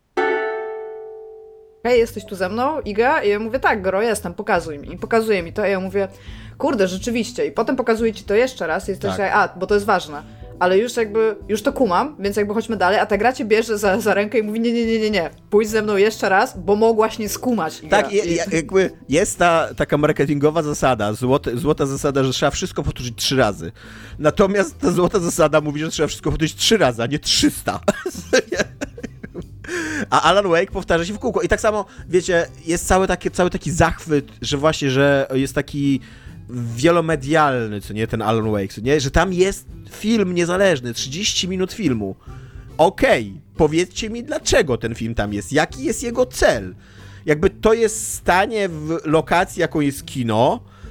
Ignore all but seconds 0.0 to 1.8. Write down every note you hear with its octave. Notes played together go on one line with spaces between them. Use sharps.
G4 A4 E5 F#5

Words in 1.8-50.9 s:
Jesteś tu ze mną, Iga? I ja mówię, tak, Goro, jestem, pokazuj mi. I pokazuje mi to i ja mówię, kurde, rzeczywiście. I potem pokazuje ci to jeszcze raz i jesteś tak. a, bo to jest ważne ale już jakby, już to kumam, więc jakby chodźmy dalej, a ta gra cię bierze za, za rękę i mówi nie, nie, nie, nie, nie, pójdź ze mną jeszcze raz, bo mogłaś nie skumać. Tak, je, jakby jest ta taka marketingowa zasada, złote, złota zasada, że trzeba wszystko powtórzyć trzy razy. Natomiast ta złota zasada mówi, że trzeba wszystko powtórzyć trzy razy, a nie trzysta. A Alan Wake powtarza się w kółko. I tak samo, wiecie, jest cały taki, cały taki zachwyt, że właśnie, że jest taki wielomedialny, co nie, ten Alan Wake, co nie, że tam jest film niezależny, 30 minut filmu. Okej, okay, powiedzcie mi, dlaczego ten film tam jest, jaki jest jego cel. Jakby to jest stanie w lokacji, jaką jest kino,